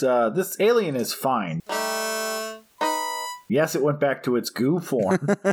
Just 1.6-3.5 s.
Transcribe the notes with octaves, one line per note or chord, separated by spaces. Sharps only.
G3 A3 D#4 G4
D#4 B4 D#5 B5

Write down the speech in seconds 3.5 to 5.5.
Yes, it went back to its goo form,